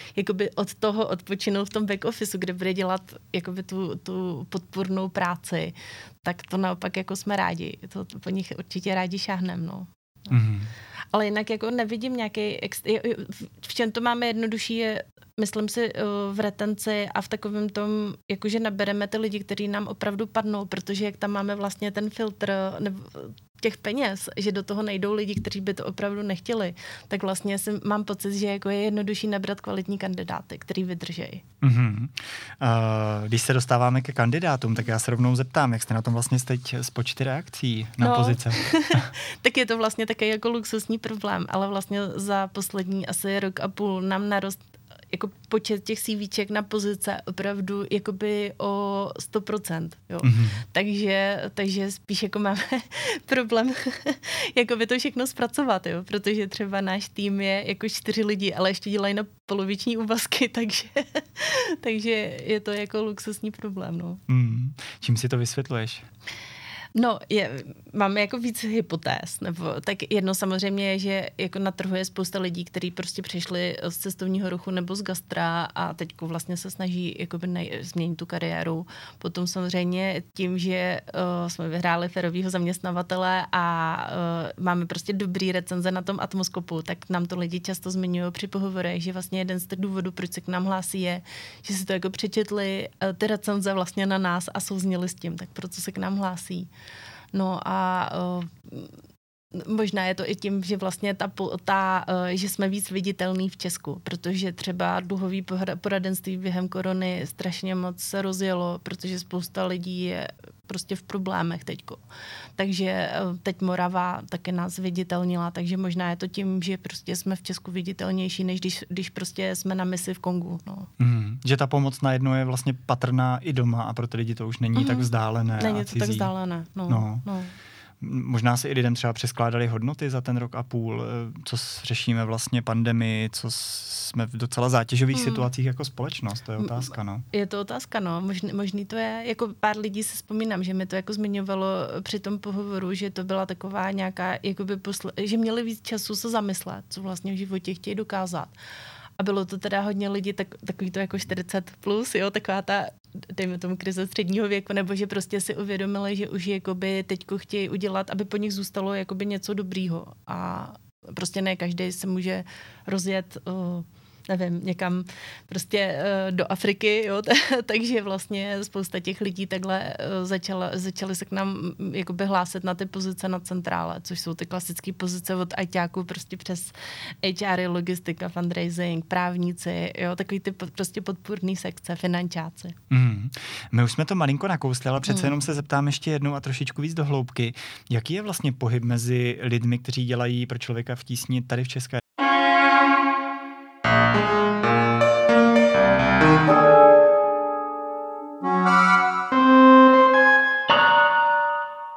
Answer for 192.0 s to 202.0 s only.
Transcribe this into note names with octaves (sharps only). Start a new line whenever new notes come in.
C#4 F4
A#1
G#3
A#2
D5
A#3
D5
C2
C2
D#3
D4 G#4 A4 G#5
F#3 C#4
F#5 B5 D6 E6 F6
C4
C5
G#5
D5 A#5 C#6 D#6 F#6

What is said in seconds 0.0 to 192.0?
jakoby od toho odpočinout v tom back officeu, kde bude dělat jakoby tu, tu podpornou práci, tak to naopak jako jsme rádi. To, po nich určitě rádi šáhneme. No. Mm-hmm. Ale jinak jako nevidím nějaký, ex... v čem to máme jednodušší je, myslím si, eh, v retenci a v takovém tom, jakože nabereme ty lidi, kteří nám opravdu padnou, protože jak tam máme vlastně ten filtr nebo těch peněz, že do toho nejdou lidi, kteří by to opravdu nechtěli, tak vlastně si, mám pocit, že jako je jednodušší nabrat kvalitní kandidáty, který vydržejí. Mm-hmm. Uh, když se dostáváme ke kandidátům, tak já se rovnou zeptám, jak jste na tom vlastně teď s počty reakcí na no, pozice? tak je to vlastně takový jako luxusní problém, ale vlastně za poslední asi rok a půl nám narost jako počet těch CVček na pozice opravdu jakoby o 100%. Jo. Mm-hmm. Takže, takže spíš jako máme problém jakoby to všechno zpracovat, jo, protože třeba náš tým je jako čtyři lidi, ale ještě dělají na poloviční úvazky, takže, takže je to jako luxusní problém. No. Mm. Čím si to vysvětluješ? No, je, máme jako víc hypotéz, nebo tak jedno samozřejmě je, že jako na trhu je spousta lidí, kteří prostě přišli z cestovního ruchu nebo z gastra a teď vlastně se snaží jakoby nej, změnit tu kariéru. Potom samozřejmě tím, že uh, jsme vyhráli ferovýho zaměstnavatele a uh, máme prostě dobrý recenze na tom atmoskopu, tak nám to lidi často zmiňují při pohovorech, že vlastně jeden z těch důvodů, proč se k nám hlásí, je, že si to jako přečetli uh, ty recenze vlastně na nás a souzněli s tím, tak proto se k nám hlásí. No a uh, Možná je to i tím, že vlastně ta, ta, eh, že jsme víc viditelní v Česku, protože třeba duhový poradenství během korony strašně moc se rozjelo, protože spousta lidí je prostě v problémech teďko. Takže eh, teď Morava také nás viditelnila, takže možná je to tím, že prostě jsme v Česku viditelnější, než když, když prostě jsme na misi v Kongu. No. Mm, že ta pomoc najednou je vlastně patrná i doma a pro ty lidi to už není mm. tak vzdálené. Není to tak vzdálené. No, no. no. Možná si i lidem třeba přeskládali hodnoty za ten rok a půl, eh, co řešíme vlastně pandemii, co jsme v docela zátěžových hmm. situacích jako společnost, to je otázka, no. Je to otázka, no, možný, možný to je, jako pár lidí se vzpomínám, že mi to jako zmiňovalo při tom pohovoru, že to byla taková nějaká, jakoby posle, že měli víc času se zamyslet, co vlastně v životě chtějí dokázat. A bylo to teda hodně lidí, tak, takový to jako 40 plus, jo, taková ta, dejme tomu krize středního věku, nebo že prostě si uvědomili, že už jakoby teďko chtějí udělat, aby po nich zůstalo jakoby něco dobrýho. A prostě ne každý se může rozjet uh, nevím, někam prostě uh, do Afriky, jo, takže vlastně spousta těch lidí takhle uh, začala, začaly se k nám mm, jakoby hlásit na ty pozice na centrále, což jsou ty klasické pozice od ITáků prostě přes HR, logistika, fundraising, právníci, jo, takový ty prostě podpůrný sekce, finančáci. Mm. My už jsme to malinko nakousli, ale přece mm. jenom se zeptám ještě jednou a trošičku víc do hloubky. Jaký je vlastně pohyb mezi lidmi, kteří dělají pro člověka v tísni tady v České